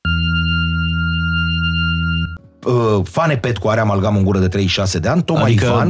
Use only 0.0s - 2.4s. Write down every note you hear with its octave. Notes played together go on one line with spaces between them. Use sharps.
E2 F6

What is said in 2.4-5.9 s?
Uh, Fane Petcu are amalgam în gură de 36 de ani, Toma Adică Ivan...